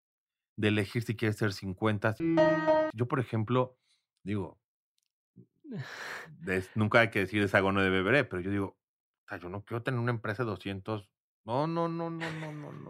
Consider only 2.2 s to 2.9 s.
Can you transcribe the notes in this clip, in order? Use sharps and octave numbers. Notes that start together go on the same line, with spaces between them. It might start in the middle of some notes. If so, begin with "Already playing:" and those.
Already playing: E3
D#4
D#4